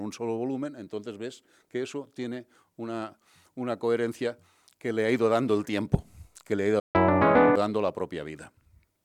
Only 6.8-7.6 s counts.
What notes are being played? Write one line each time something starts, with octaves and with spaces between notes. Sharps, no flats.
F#2 E4
D4
E3 G#3 C#4
B3 D4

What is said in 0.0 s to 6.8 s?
un solo volumen, entonces ves que eso tiene una, una coherencia que le ha ido dando el tiempo, que le ha ido